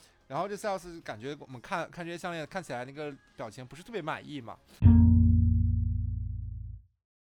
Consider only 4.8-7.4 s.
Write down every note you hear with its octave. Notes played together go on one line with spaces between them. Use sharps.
A1 F2 A#3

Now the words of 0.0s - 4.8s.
然后这 sales 感觉我们看看这些项链，看起来那个表情不是特别满意嘛。